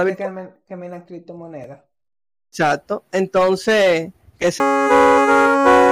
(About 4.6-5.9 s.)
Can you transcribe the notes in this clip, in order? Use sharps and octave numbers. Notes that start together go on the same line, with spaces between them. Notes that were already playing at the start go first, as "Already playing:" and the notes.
Already playing: C#4 G#4
C#4 B4
C#4 A#4
F#4 B4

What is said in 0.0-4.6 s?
virtual. que, minan criptomonedas. Exacto. Entonces, ese es